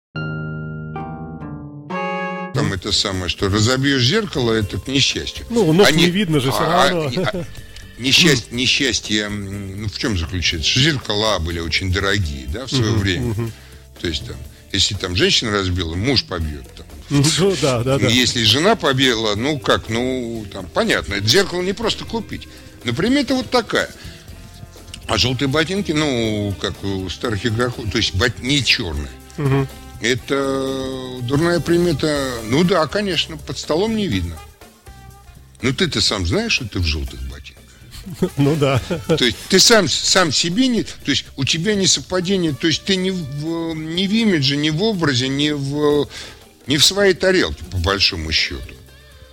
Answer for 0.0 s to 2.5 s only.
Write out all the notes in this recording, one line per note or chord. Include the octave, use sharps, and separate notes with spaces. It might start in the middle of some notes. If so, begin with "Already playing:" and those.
G#1 D#2 F6
E2 D#3 G4
C#2 G#2 D3
F3 F#3 G#4 C#5